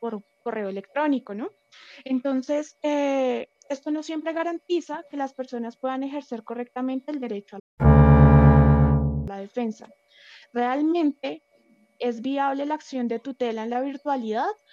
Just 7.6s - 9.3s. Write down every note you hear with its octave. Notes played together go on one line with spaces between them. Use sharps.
D2 C#3